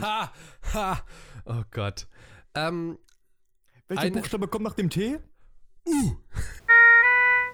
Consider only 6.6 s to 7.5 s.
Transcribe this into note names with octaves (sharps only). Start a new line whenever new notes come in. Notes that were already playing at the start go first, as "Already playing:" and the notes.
A#4
B4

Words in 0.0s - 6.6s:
Ha! Ha! Oh Gott. Ähm, welcher eine, Buchstabe kommt nach dem T? U.